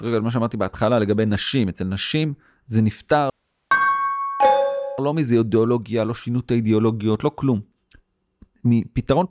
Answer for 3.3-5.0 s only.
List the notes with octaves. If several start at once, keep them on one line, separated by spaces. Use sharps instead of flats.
C#6 G6
C5 C#5 G#5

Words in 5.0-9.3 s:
לא מאיזה אידיאולוגיה לא שינו את האידיאולוגיות לא כלום. מפתרון